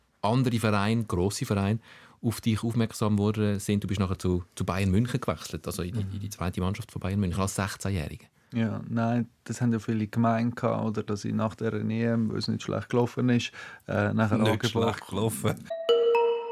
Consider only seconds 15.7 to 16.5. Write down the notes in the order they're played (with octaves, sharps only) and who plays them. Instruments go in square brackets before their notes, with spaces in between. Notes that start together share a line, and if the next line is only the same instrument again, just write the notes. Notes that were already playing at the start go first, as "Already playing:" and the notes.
Already playing: [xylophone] E5
A#4
A#5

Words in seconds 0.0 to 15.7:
andere Vereine, grosse Vereine, auf dich aufmerksam worden sind. Du bist nachher zu, zu Bayern München gewechselt, also in die, in die zweite Mannschaft von Bayern München als 16-Jähriger. Ja, nein, das haben ja viele gemeint, oder, dass ich nach der EM, weil es nicht schlecht gelaufen ist, äh, nachher nicht schlecht gelaufen.